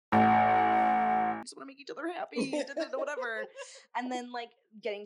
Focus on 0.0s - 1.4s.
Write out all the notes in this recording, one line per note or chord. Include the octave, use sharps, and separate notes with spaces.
A1 F#5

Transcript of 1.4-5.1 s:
just want to make each other happy, whatever. And then like getting